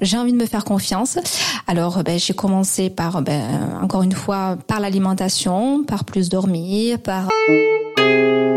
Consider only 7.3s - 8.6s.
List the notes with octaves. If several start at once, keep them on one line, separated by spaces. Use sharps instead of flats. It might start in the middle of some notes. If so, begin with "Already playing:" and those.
Already playing: A4
D#3
C3 G#4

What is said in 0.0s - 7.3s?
J'ai envie de me faire confiance. Alors, ben, j'ai commencé par, ben, encore une fois, par l'alimentation, par plus dormir, par